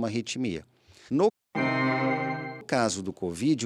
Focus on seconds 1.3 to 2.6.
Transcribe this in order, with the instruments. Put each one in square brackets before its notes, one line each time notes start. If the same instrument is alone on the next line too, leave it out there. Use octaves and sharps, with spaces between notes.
[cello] C3 [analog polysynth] D#3 G5 C7